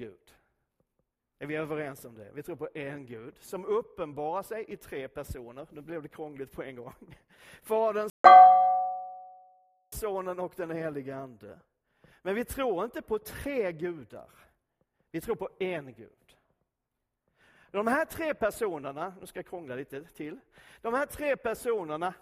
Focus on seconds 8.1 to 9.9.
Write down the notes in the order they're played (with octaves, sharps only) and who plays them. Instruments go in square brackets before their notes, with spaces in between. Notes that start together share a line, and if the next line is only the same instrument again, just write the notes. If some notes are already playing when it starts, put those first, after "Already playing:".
[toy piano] C#5 F#5 D6